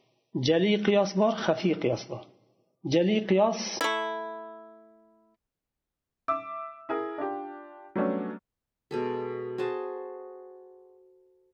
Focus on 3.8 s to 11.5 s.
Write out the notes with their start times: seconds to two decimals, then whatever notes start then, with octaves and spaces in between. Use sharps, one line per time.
3.81 A3 E4
6.28 E5 D6 E6
6.89 E4 G#4 A#4
7.18 D4 F4 G4
7.96 F#3 G3 A3 B3 C#4 D4
8.91 B2 G#3 A4
9.58 F#4 G#4 C5 A5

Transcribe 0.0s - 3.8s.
Jali qiyos bor xafiy qiyos bor. Jali qiyos